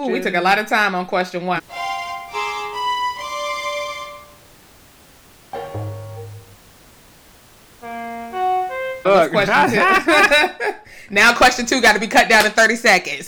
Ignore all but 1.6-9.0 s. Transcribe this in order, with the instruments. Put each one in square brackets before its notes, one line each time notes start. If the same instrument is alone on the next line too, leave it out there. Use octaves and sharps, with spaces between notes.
[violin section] F5 G5 C6
G#4 A#5 C6 D6 E6
B5
D5 C6 D6
[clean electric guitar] A#4 C#5 G5
[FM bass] G#2
[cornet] A#3
F#4
C5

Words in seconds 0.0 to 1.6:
Ooh, we took a lot of time on question one.